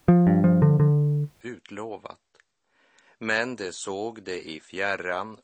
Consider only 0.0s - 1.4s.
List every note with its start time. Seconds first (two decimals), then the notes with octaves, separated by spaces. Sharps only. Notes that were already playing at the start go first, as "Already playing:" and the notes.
0.08 F3
0.27 G2
0.44 F3
0.62 D3
0.80 D3